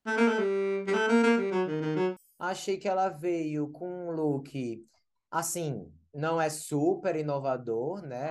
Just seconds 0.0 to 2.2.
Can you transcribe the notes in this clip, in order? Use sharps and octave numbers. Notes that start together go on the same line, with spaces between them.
A3
A#3
A3
G3
G3
A3
A#3
A#3
G3
F#3
D#3
D#3
F#3